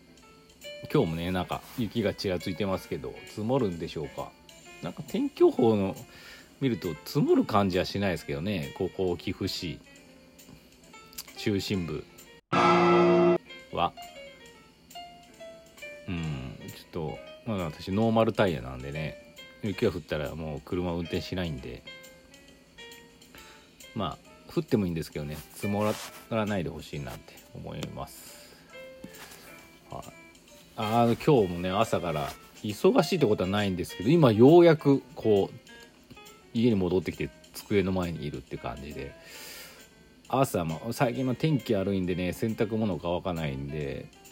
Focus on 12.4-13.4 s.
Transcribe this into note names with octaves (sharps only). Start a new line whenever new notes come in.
F#2 A#2 F3 E5 E6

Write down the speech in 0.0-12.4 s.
今日もねなんか雪がちらついてますけど積もるんでしょうか。なんか天気予報の見ると積もる感じはしないですけどね。ここ岐阜市中心部